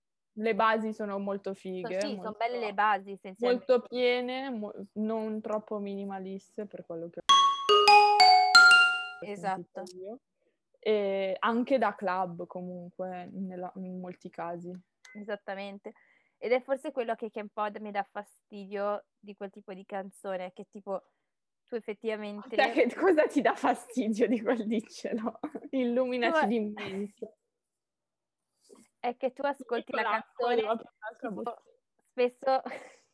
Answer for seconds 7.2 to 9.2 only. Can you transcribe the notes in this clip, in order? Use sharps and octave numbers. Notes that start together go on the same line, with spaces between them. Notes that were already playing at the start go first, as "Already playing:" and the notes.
C#6
G#4
G#5
F#5
F6
F7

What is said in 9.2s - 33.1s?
ho esatto. io. E anche da club comunque, nella, in molti casi. Esattamente. Ed è forse quello che, che un po' mi dà fastidio di quel tipo di canzone, che tipo tu effettivamente... Cioè, che cosa ti dà fastidio di quel diccelo? Illuminaci tu... d'immenso. È che tu ascolti Piccola, la canzone, tipo, spesso...